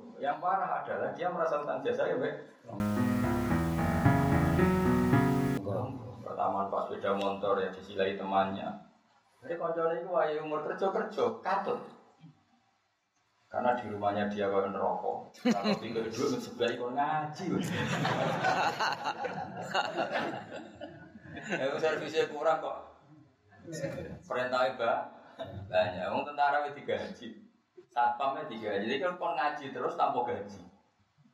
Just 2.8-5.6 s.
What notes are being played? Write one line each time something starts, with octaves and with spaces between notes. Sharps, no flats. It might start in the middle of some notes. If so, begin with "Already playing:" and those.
Already playing: G#2
B2
C#2
E2
F#1
C#3
E2
F#3
B2
C#3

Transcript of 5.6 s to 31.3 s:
Pertama pas sepeda motor ya disilai temannya, jadi kancane itu wae umur kerja kerja katut. Karena di rumahnya dia kau rokok. Kalau tiga dua sebelah ikut ngaji. Ya servisnya kurang kok. Perintah mbak banyak. Wong tentara itu digaji. Satpamnya digaji. Jadi kan kon ngaji terus tanpa gaji.